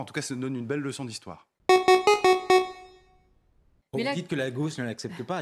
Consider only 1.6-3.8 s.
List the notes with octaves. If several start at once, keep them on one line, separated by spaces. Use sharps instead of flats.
F#4
F#4
G#4
F#4
F#4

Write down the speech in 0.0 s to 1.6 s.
En tout cas, ça donne une belle leçon d'histoire.